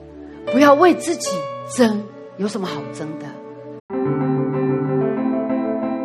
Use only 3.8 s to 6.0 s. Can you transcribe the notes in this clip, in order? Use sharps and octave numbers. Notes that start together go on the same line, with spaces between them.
G3 C4
D3
G3 C4
D3
G3 C4
D3
G3 C4
A3
C4 E4
A3
C4 E4
A3
C4 E4